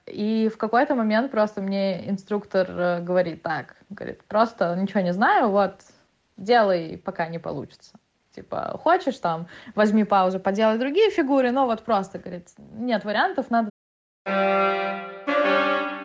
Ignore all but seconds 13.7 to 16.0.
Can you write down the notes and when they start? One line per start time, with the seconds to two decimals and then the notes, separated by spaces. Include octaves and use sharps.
14.27 F3 G3
15.28 F3 C#4 D4
15.44 G3 C#4
15.79 D4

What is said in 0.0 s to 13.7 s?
И в какой-то момент просто мне инструктор э, говорит так, говорит, просто ничего не знаю, вот, делай, пока не получится. Типа, хочешь там, возьми паузу, поделай другие фигуры, но вот просто, говорит, нет вариантов, надо